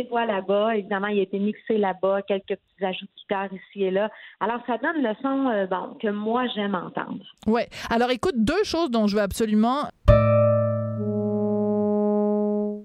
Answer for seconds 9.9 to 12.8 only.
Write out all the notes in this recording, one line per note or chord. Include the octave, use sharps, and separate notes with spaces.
A2 D5 D#5 E6
G#3